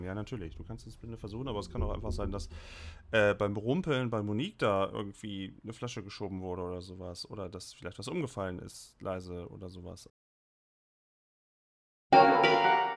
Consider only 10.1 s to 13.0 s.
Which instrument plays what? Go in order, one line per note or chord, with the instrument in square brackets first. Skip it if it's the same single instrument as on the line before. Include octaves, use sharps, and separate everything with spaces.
[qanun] A#3 F#4 F5 [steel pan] C#4 A#4 C#5 [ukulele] G5
[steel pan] C#4 A4 B4
[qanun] A#4 F5 B5
[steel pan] G4 F#5 A#5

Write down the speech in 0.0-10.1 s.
Ja, natürlich. Du kannst ins Blinde versuchen, aber es kann auch einfach sein, dass äh, beim Rumpeln bei Monique da irgendwie eine Flasche geschoben wurde oder sowas. Oder dass vielleicht was umgefallen ist, leise oder sowas.